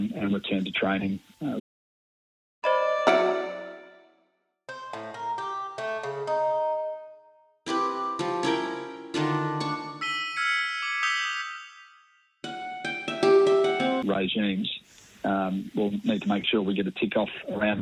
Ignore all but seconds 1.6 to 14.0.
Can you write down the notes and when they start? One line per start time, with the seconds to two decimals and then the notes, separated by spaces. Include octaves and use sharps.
2.64 C5 D5 D#5 B5
3.07 F#3 E4 F6 C#7 D7
4.69 C5
4.93 A2
5.14 A#4
5.38 G4
5.78 A3
6.03 C#3
6.27 D#4
7.66 C4 E4 G4 B4
8.19 F3 G3
8.43 C#4 E4 A#4 G5
9.14 D3 D#3 D4 F4
9.60 D4 C#6
10.01 E6 B6 D#7 G7
10.36 E6 F6 G#6 C#7
10.82 D6
11.03 D#6 E6 G6 B6 F7 G7
12.44 F#5
12.85 G5
13.08 E5
13.23 G4
13.47 E5
13.64 F#5
13.80 C4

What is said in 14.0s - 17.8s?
regimes, um, we'll need to make sure we get a tick off around